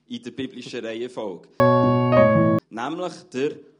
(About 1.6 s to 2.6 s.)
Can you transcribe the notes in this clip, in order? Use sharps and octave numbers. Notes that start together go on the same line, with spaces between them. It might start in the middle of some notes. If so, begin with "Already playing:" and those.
Already playing: B2 C#5
B2
D#5
A2 C#5
E3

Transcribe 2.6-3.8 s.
nämlich der